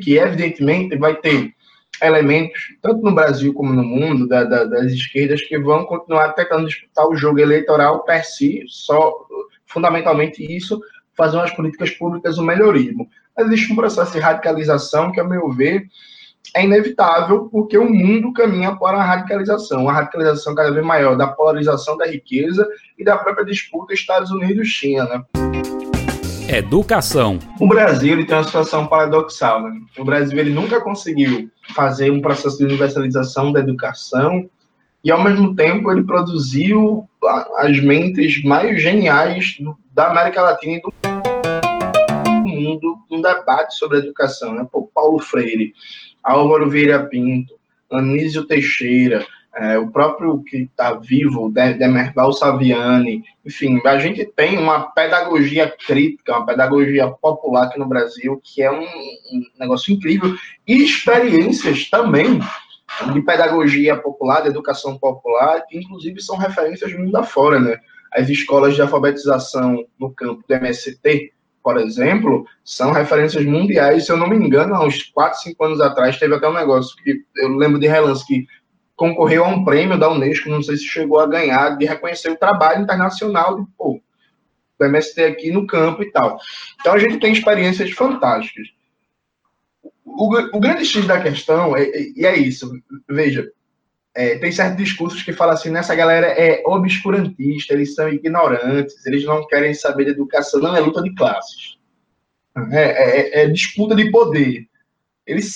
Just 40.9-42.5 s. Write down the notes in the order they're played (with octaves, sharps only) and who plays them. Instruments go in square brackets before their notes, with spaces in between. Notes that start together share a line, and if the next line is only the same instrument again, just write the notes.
[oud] G3
B3
E3
F4
F#2
D#5
D2
F4